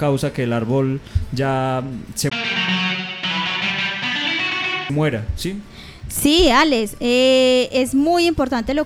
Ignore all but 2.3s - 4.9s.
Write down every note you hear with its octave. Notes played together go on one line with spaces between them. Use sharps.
A#3
G3
F#3
F#3
F#3
E3
F#3
G3
G3
B3
D4
E4
F#4
F#4
F#4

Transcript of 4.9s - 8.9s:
muera, ¿sí? Sí, Alex, eh, es muy importante lo